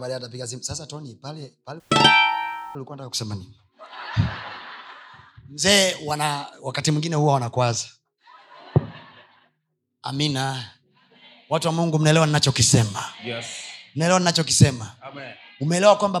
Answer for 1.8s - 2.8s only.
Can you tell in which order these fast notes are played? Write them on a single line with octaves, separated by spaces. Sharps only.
E5 A5 A#5 G5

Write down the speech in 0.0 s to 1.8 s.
baadaye atapiga simu. Sasa tony pale pale